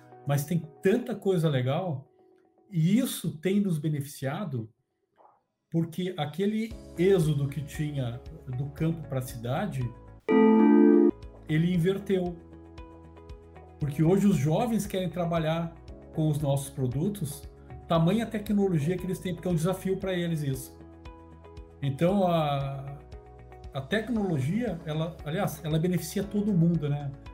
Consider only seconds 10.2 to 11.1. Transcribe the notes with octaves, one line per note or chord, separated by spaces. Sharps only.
A3 C4 E4 A4
A3 D4 F4
A3 D4 F4 G#4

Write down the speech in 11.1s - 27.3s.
ele inverteu. Porque hoje os jovens querem trabalhar com os nossos produtos, tamanha tecnologia que eles têm, porque é um desafio para eles isso. Então a, a tecnologia, ela, aliás, ela beneficia todo mundo, né?